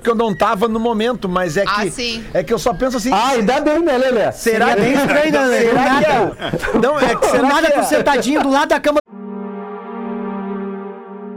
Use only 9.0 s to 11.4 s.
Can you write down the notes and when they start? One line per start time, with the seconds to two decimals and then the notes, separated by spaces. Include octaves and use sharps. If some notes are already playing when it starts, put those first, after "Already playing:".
9.11 G3 A#3 G#4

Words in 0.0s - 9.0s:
porque eu não tava no momento, mas é que Ah, sim. é que eu só penso assim, Ah, ainda bem, né, Lelê? será que bem estranho, né? Do será nada. que é- não é que será nada que tu é, sentadinho do lado da cama